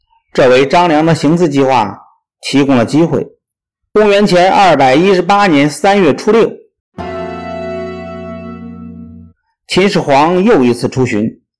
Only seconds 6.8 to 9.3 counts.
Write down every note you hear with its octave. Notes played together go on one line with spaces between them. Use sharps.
F2 A3 A#3 F4 F#4 E5 F5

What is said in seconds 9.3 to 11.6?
秦始皇又一次出巡。